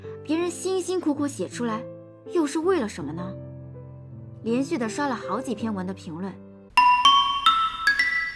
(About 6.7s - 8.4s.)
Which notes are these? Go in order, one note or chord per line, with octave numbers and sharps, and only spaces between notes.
B5
C#6
E6
G#6
B6